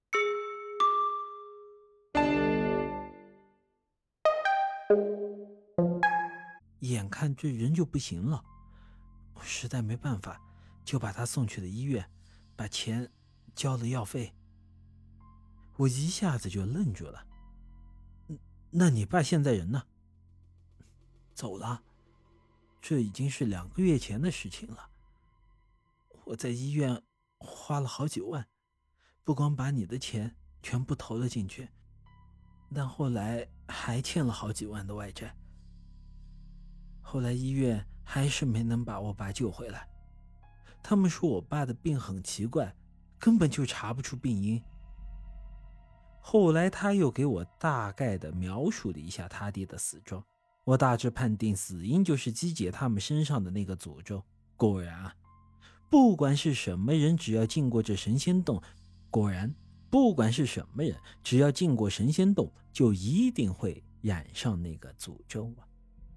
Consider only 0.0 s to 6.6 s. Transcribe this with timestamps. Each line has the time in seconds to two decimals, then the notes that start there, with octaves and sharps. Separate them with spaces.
0.13 G#4 E6 C#7
0.80 D6
2.15 G1 C2 D4 D#5 A5 C7
4.25 D#5
4.45 G5
4.90 G#3
5.78 F3
6.03 G#5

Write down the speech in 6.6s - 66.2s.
眼看这人就不行了，我实在没办法，就把他送去了医院，把钱交了药费。我一下子就愣住了。那你爸现在人呢？走了，这已经是两个月前的事情了。我在医院。花了好几万，不光把你的钱全部投了进去，但后来还欠了好几万的外债。后来医院还是没能把我爸救回来，他们说我爸的病很奇怪，根本就查不出病因。后来他又给我大概的描述了一下他爹的死状，我大致判定死因就是姬姐他们身上的那个诅咒。果然啊，不管是什么人，只要进过这神仙洞，果然不管是什么人，只要进过神仙洞，就一定会染上那个诅咒啊。